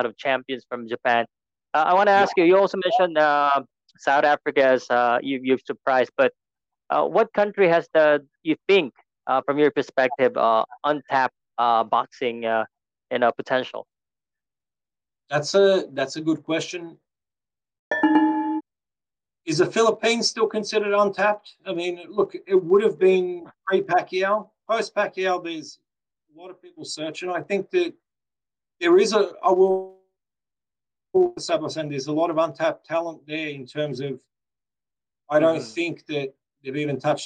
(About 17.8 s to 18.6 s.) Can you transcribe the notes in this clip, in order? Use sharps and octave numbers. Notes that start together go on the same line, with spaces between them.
D#5
D#4
D#4